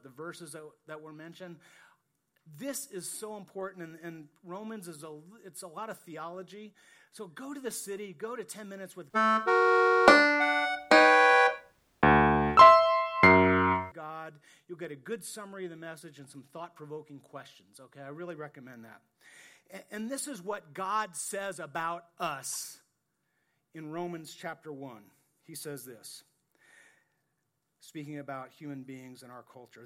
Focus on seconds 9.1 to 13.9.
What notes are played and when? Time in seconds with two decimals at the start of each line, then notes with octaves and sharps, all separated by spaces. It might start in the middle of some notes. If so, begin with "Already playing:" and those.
9.15 A3 A4
9.47 F#4 A#4
10.08 D4
10.40 F#5
10.91 D#4 B4 C#5 G5
12.03 D2
12.57 E5 C6 E6
13.23 F#2 C7